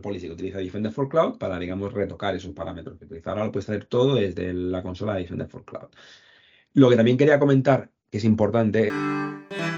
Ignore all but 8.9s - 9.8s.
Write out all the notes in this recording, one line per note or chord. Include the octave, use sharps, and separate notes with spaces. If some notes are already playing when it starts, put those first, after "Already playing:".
Already playing: D3 G3
G3
E3